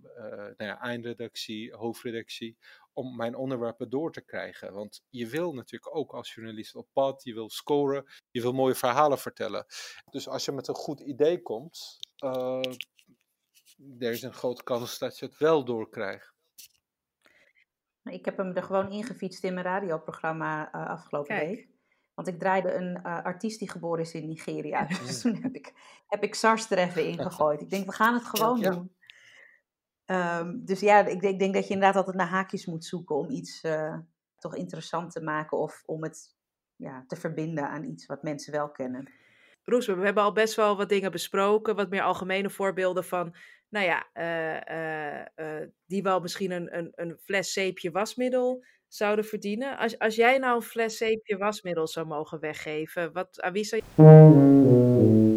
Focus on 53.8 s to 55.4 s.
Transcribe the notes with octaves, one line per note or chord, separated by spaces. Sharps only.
D#3
C#3
B2
A2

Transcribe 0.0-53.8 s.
uh, nou eindredactie, hoofdredactie, om mijn onderwerpen door te krijgen. Want je wil natuurlijk ook als journalist op pad, je wil scoren, je wil mooie verhalen vertellen. Dus als je met een goed idee komt, uh, er is een grote kans dat je het wel doorkrijgt. Ik heb hem er gewoon ingefietst in mijn radioprogramma uh, afgelopen Kijk. week. Want ik draaide een uh, artiest die geboren is in Nigeria. Dus toen heb ik, heb ik SARS er even ingegooid. Ik denk, we gaan het gewoon Ja. doen. Ehm, dus ja, ik ik denk dat je inderdaad altijd naar haakjes moet zoeken om iets eh, toch interessant te maken of om het ja, te verbinden aan iets wat mensen wel kennen. Roes, we hebben al best wel wat dingen besproken, wat meer algemene voorbeelden van, nou ja, eh, eh, die wel misschien een, een, een fles zeepje wasmiddel zouden verdienen. Als, als jij nou een fles zeepje wasmiddel zou mogen weggeven, wat, aan wie zou